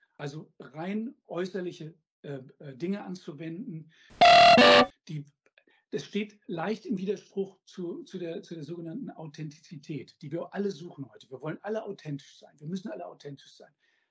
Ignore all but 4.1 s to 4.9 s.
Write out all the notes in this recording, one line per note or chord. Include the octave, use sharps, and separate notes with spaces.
E5 F5
B3 D5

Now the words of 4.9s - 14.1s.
die das steht leicht im Widerspruch zu, zu, der, zu der sogenannten Authentizität, die wir alle suchen heute. Wir wollen alle authentisch sein. Wir müssen alle authentisch sein.